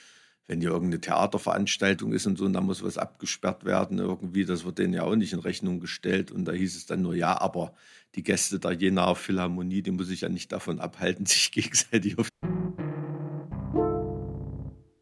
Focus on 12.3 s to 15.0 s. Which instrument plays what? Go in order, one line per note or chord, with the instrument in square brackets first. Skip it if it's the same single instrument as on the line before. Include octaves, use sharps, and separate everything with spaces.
[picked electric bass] A1 E3 F#3
D3 D#3 F3
G1 C2
[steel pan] D#4 F4 A4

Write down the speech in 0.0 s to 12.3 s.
wenn hier irgendeine Theaterveranstaltung ist und so, und da muss was abgesperrt werden irgendwie, das wird denen ja auch nicht in Rechnung gestellt. Und da hieß es dann nur, ja, aber die Gäste der Jenaer Philharmonie, die muss ich ja nicht davon abhalten, sich gegenseitig auf